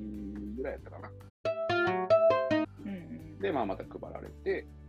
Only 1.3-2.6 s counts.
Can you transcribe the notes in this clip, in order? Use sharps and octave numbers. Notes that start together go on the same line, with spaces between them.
E5
F4
F#3
E5
C5
D#4